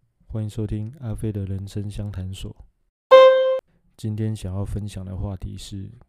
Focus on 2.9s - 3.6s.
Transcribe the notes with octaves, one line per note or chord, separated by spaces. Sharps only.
C5